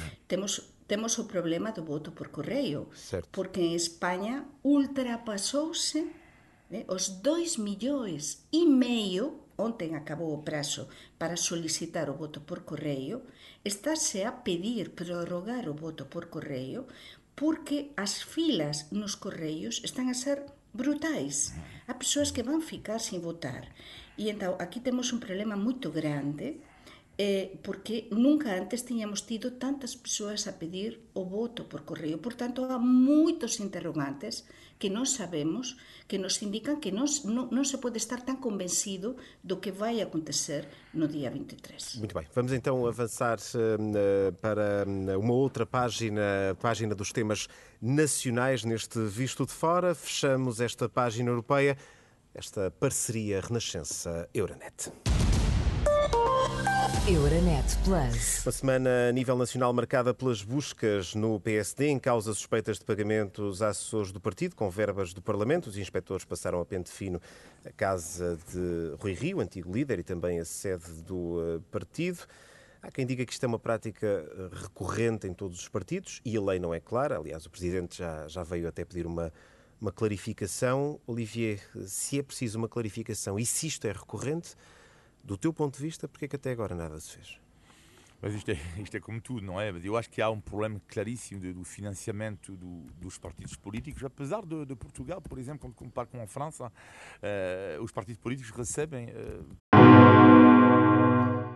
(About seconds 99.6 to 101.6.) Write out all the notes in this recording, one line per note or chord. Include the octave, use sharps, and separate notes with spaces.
G#2 B2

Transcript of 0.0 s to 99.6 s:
Temos temos o problema do voto por correio, certo. porque en España ultrapasouse eh, os 2 millóns e meio ontem acabou o prazo para solicitar o voto por correio, estáse a pedir prorrogar o voto por correio porque as filas nos correios están a ser brutais. Há persoas que van ficar sin votar. E então aquí temos un problema moito grande eh, porque nunca antes tiñamos tido tantas persoas a pedir o voto por correo. Por tanto, há moitos interrogantes que non sabemos, que nos indican que non, non, non se pode estar tan convencido do que vai acontecer no día 23. Muito bem, vamos então avançar uh, para uma outra página, página dos temas nacionais neste Visto de Fora. Fechamos esta página europeia, esta parceria Renascença-Euronet. Euronet Plus. Uma semana a nível nacional marcada pelas buscas no PSD em causa suspeitas de pagamentos a assessores do partido com verbas do Parlamento. Os inspectores passaram a pente fino a casa de Rui Rio, antigo líder e também a sede do eh, partido. Há quem diga que isto é uma prática eh, recorrente em todos os partidos e a lei não é clara. Aliás, o Presidente já, já veio até pedir uma, uma clarificação. Olivier, se é preciso uma clarificação e se isto é recorrente, do teu ponto de vista, porque é que até agora nada se fez? Mas isto é, isto é como tudo, não é? Eu acho que há um problema claríssimo do financiamento do, dos partidos políticos, apesar de, de, Portugal, por exemplo, quando comparo com a França, uh, os partidos políticos recebem uh,